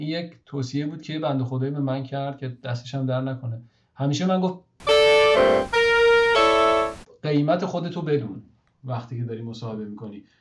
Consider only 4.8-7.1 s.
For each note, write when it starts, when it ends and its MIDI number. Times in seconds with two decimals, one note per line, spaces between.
4.88 5.34 69
4.88 5.34 74
5.36 5.59 43
5.36 5.59 46
5.36 5.59 57
5.36 5.59 60
5.36 5.59 72
5.73 6.32 70
6.35 6.87 64
6.35 6.87 69
6.35 6.87 73
6.35 6.87 74
6.35 6.87 76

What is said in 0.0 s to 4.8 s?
این یک توصیه بود که بنده خدایی به من کرد که دستش هم در نکنه. همیشه من گفت